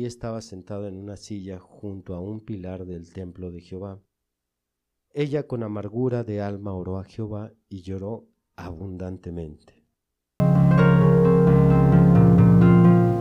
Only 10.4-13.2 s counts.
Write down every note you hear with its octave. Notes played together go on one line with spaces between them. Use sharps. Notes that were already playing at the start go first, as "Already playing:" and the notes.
Already playing: C#3 F3 C4 D#5
C#2
C5
F3 A#4 C#5
C#3
C4
C#2
C4
F3
A#2
A#2
C4 F4
F3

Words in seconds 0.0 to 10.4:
estaba sentado en una silla junto a un pilar del templo de Jehová, ella con amargura de alma oró a Jehová y lloró abundantemente.